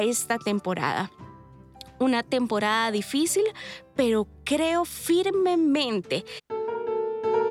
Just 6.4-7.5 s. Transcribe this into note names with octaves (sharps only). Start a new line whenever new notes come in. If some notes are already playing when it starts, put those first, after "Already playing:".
A4
A#4
A4
A4
A#4